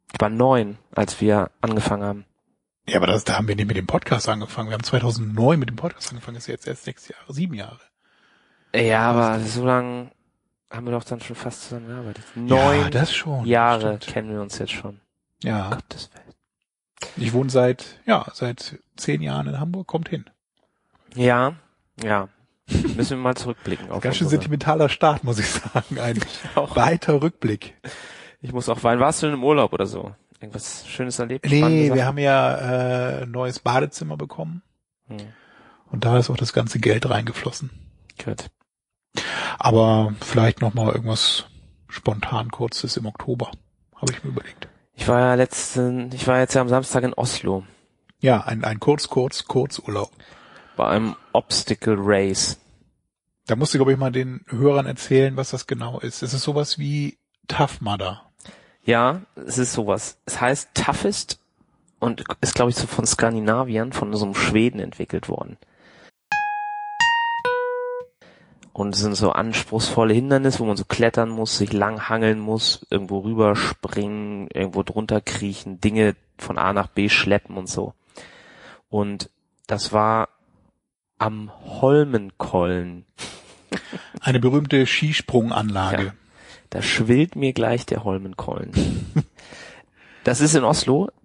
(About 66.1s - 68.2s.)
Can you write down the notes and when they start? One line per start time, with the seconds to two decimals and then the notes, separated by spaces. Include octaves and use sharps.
66.32 G#5
67.00 A#5
67.45 B4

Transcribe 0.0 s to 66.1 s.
Ich war neun, als wir angefangen haben. Ja, aber das, da haben wir nicht mit dem Podcast angefangen. Wir haben 2009 mit dem Podcast angefangen. Das ist jetzt erst sechs Jahre, sieben Jahre. Ja, aber so lang haben wir doch dann schon fast zusammengearbeitet. Neun ja, schon. Jahre Stimmt. kennen wir uns jetzt schon. Ja. Gottes Willen. Ich wohne seit, ja, seit zehn Jahren in Hamburg. Kommt hin. Ja, ja. Müssen wir mal zurückblicken auf Ganz schön sentimentaler Start, muss ich sagen. Ein auch. weiter Rückblick. Ich muss auch weinen. Warst du denn im Urlaub oder so? Irgendwas Schönes erlebt? Nee, wir haben ja äh, ein neues Badezimmer bekommen. Hm, Und da ist auch das ganze Geld reingeflossen. gut. Aber vielleicht noch mal irgendwas spontan kurzes im Oktober. Habe ich mir überlegt. Ich war ja letzten, ich war jetzt ja am Samstag in Oslo Ja, ein, ein kurz, kurz, Kurzurlaub. bei einem Obstacle Race. Da musst du, glaube ich, mal den Hörern erzählen, was das genau ist. Es ist sowas wie Tough Mudder. Ja, es ist sowas. Es heißt Toughest und ist, glaube ich, so von Skandinaviern, von so einem Schweden entwickelt worden.